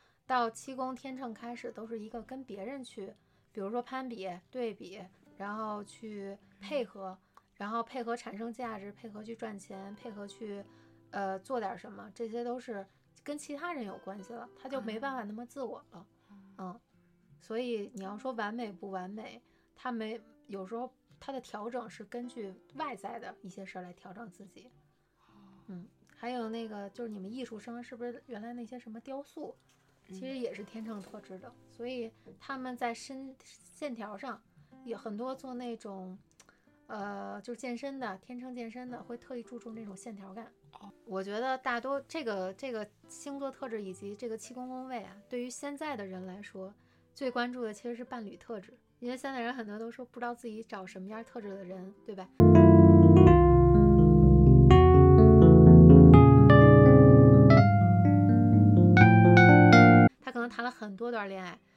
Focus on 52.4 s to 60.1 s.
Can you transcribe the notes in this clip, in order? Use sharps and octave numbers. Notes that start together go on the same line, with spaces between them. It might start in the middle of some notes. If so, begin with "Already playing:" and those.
Already playing: F#2 D#3 A3 F4
F#3 E4
F#2
D#3
F#4
C2 F4
C3
G#3
D#3
C2
C3
E2 F#4
C#3
A3
E3
E2
C#3
A#2 G#4
G3
D5
D#4
C4
A#2
G3
E5
G#2 F5
F3
D4
A#3
G#2
F3
F#5
A2 G5
F3
F#5
D4
A#3 F5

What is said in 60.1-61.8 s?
他可能谈了很多段恋爱，